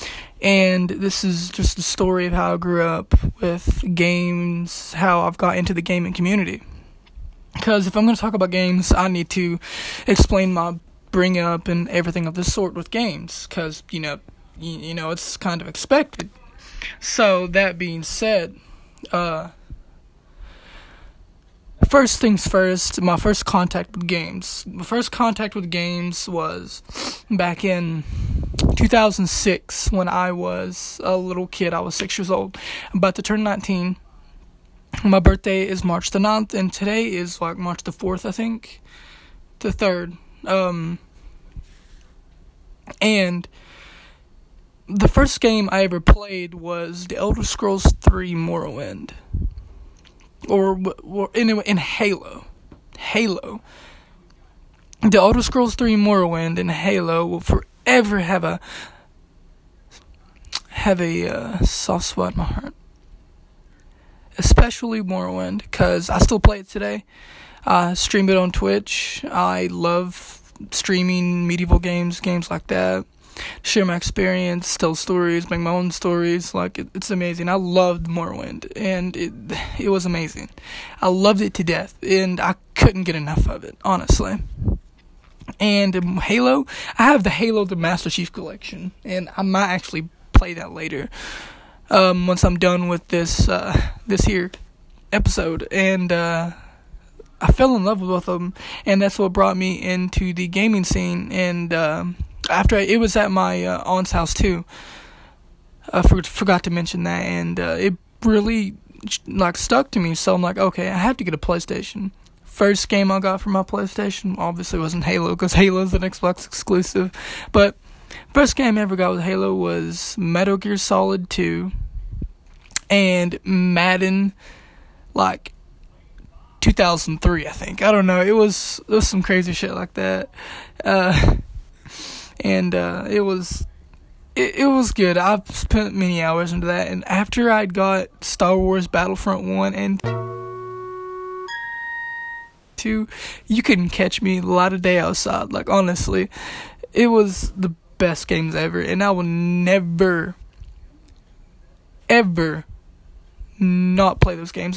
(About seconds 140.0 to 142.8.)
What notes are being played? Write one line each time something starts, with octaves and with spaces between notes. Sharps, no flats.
A#2 F#4 A#4 E5
A#5 G#6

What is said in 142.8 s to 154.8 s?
2, you couldn't catch me a lot of day outside. Like honestly, it was the best games ever and I will never ever not play those games.